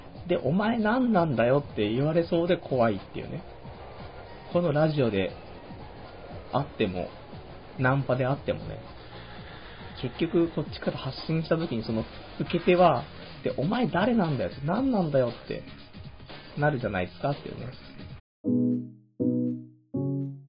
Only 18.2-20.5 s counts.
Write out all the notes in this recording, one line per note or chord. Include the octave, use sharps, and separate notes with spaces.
B2 G#3 B3 D#4
B2 F#3 B3 D#4
C#3 F#3 C#4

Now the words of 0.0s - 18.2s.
で、お前何なんだよって言われそうで怖いっていうね。このラジオであっても、ナンパであってもね、結局こっちから発信した時にその受け手は、で、お前誰なんだよって、何なんだよってなるじゃないですかっていうね。